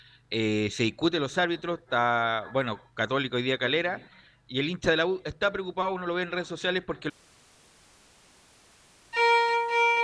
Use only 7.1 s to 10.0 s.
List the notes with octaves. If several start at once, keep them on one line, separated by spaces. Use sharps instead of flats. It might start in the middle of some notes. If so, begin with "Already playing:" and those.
A#4
A#4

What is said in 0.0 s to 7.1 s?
Eh, se discute los árbitros, está, bueno, Católico y día Calera y el hincha de la U está preocupado, uno lo ve en redes sociales porque